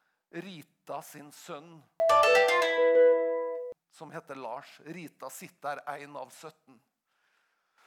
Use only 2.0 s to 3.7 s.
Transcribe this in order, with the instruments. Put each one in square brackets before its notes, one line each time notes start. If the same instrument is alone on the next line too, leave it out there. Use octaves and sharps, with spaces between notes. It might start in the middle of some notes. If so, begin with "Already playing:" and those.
Already playing: [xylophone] E5
[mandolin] D5 [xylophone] A5
[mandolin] A4 [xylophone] B4
[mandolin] G4
[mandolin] F4 [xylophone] B4
[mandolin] E4 [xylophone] E5
[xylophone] B4
B4
B4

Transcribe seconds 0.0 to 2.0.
Rita sin sønn,